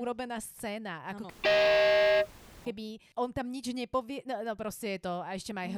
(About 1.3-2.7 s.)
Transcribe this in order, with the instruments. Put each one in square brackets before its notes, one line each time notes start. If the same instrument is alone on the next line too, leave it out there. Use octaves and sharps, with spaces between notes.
[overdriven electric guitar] G4 D#5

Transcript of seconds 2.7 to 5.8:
keby on tam nič nepovie, no, no proste je to, a ešte má aj Mhm.